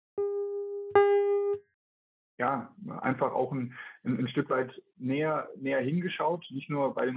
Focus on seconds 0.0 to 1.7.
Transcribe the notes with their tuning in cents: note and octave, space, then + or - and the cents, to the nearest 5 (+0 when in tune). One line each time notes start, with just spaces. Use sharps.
G#4 -45
G#4 -45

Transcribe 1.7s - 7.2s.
ja, einfach auch ein, ein, ein, Stück weit näher, näher hingeschaut, nicht nur bei den